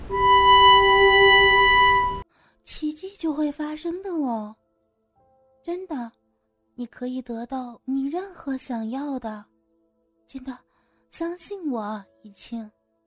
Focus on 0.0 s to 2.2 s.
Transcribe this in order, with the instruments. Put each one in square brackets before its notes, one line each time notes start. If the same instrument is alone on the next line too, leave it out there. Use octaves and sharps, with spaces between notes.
[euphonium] G4 [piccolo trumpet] B5